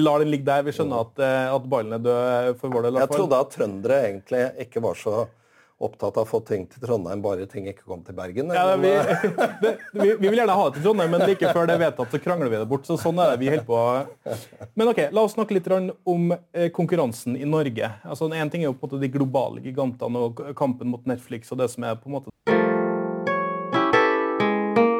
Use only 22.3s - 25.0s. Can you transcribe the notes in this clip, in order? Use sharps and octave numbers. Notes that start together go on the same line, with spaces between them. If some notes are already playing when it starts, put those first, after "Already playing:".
F3 G3 A3 A#4
C#5
C#4 E4 G4
E4 G4 A4 B4
G#3
A#3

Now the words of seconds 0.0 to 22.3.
lar den ligge der. Vi skjønner at, eh, at ballen er død for vår del. Jeg trodde at trøndere egentlig ikke var så opptatt av å få ting til Trondheim, bare ting ikke kom til Bergen. Ja, vi, det, vi, vil gjerne ha det til Trondheim, men like før det er vedtatt, så krangler vi det bort. så sånn er det vi holder på. Men ok, La oss snakke litt om eh, konkurransen i Norge. Altså, en ting er jo på en måte de globale gigantene og kampen mot Netflix. og det som er på en måte